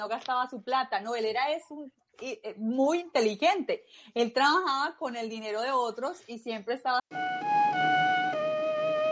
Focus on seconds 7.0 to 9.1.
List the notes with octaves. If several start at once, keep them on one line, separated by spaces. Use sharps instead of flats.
F#5
G#5
F#5
D#5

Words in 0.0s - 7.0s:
no gastaba su plata. No, él era es un muy inteligente. Él trabajaba con el dinero de otros y siempre estaba